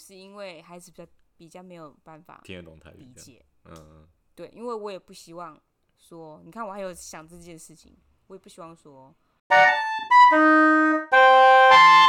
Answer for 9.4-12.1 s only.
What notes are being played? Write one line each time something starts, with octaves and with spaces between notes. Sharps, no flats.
D5 F#5 A#5
A5
B5
D#4
C5 G5
A5 C6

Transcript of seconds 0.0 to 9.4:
是因为孩子比较比较没有办法听得懂台语理解，嗯嗯，对，因为我也不希望说，你看我还有想这件事情，我也不希望说